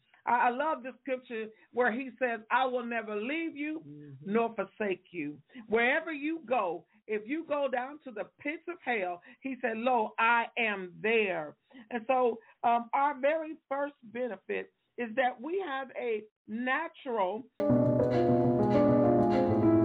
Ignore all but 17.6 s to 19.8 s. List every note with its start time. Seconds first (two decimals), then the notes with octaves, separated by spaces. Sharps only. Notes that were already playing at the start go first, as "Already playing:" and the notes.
Already playing: G#3 D4
17.69 B2
17.84 B2
17.99 B3
18.14 F4
18.28 B2
18.44 B2
18.59 G#3
18.74 D4
18.88 B2
19.04 F4
19.18 G#3
19.34 C4
19.48 A2
19.63 E4